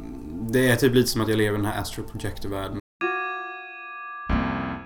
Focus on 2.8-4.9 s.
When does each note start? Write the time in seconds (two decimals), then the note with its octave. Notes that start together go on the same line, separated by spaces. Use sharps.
3.01 F4 F#4 D6 G#6 D#7
4.29 C2 F2 A#3 C#4